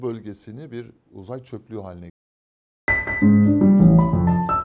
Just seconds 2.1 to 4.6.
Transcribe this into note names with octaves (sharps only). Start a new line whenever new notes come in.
B6
B6
G#2
D4
G3
A1
B5
F2
A5
E6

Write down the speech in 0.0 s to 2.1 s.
bölgesini bir uzay çöplüğü haline